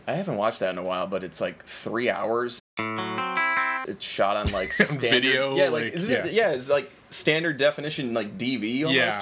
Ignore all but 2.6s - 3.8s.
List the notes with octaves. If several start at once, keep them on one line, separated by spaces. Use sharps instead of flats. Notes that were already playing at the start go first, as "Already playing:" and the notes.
A2
F#3
C4
E4
C4